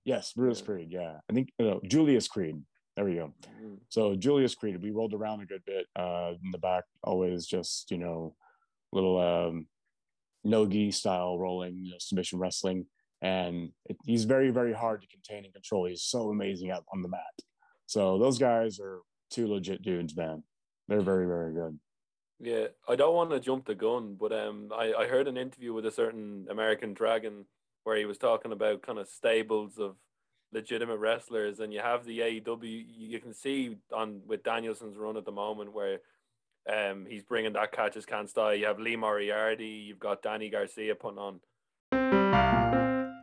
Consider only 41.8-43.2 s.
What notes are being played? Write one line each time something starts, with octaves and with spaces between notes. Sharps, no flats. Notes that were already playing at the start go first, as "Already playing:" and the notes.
C4
G3
C2 F5
A#2
C4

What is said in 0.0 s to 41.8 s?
Yes, Brutus yeah. Creed. Yeah. I think no, Julius Creed. There we go. Mm-hmm. So Julius Creed, we rolled around a good bit uh, in the back, always just, you know, little um, no-gi style rolling, you know, submission wrestling. And it, he's very, very hard to contain and control. He's so amazing out on the mat. So those guys are two legit dudes, man. They're very, very good. Yeah, I don't want to jump the gun, but um, I, I heard an interview with a certain American Dragon where he was talking about kind of stables of legitimate wrestlers, and you have the AEW. You can see on with Danielson's run at the moment where um he's bringing that catches can style. You have Lee Moriarty, you've got Danny Garcia putting on.